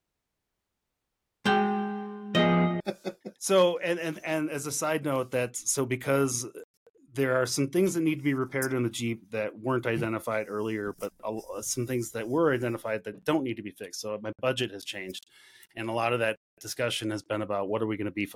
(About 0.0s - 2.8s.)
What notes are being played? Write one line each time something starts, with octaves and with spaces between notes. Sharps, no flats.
G#3 G5
F3 B3 G#4 D#5